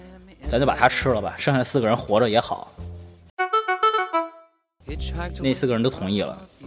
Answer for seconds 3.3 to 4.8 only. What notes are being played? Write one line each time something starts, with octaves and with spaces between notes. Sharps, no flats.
F#4
A4
F#4
A4
A4
F#4
E4